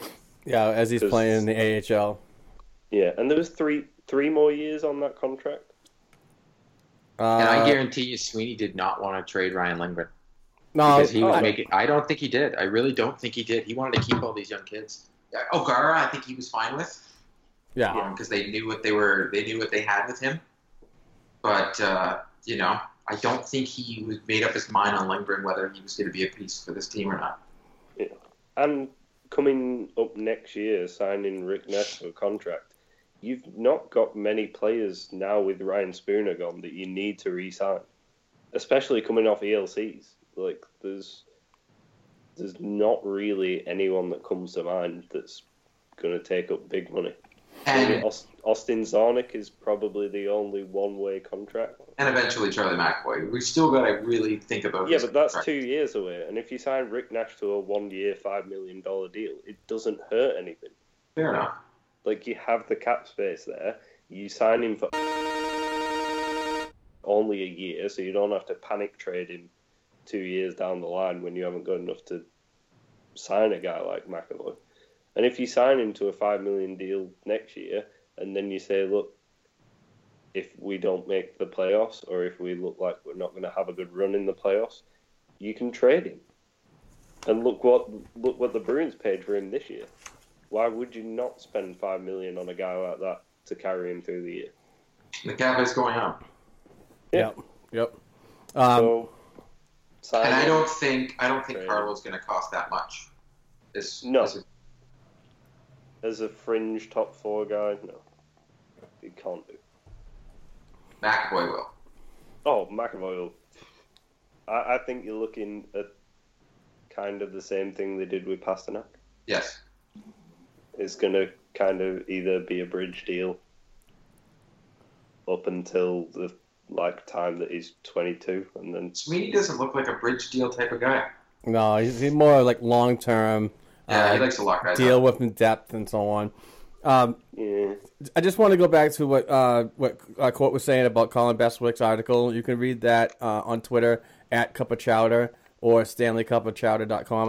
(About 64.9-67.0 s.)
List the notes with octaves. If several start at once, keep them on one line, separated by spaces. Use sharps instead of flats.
D#4 A#4 A#5